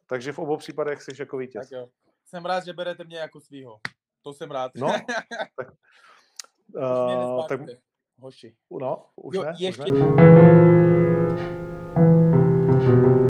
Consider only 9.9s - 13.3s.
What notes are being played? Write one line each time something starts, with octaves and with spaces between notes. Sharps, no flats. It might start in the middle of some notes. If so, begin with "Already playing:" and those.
Already playing: C#3
D#3
E3
F3
E3
C3
C3
B2
C3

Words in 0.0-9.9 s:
Takže v obou případech jsi jako vítěz. Tak jo. Jsem rád, že berete mě jako svýho. To jsem rád. No, tak, uh, tak hoši. no, už Jo, ne, ještě už ne.